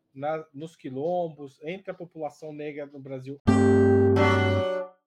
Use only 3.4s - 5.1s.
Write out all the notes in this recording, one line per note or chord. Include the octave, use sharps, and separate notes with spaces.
G2 A3 C4 G4
F#3 D4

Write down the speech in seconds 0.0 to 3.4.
na, nos quilombos, entre a população negra no Brasil.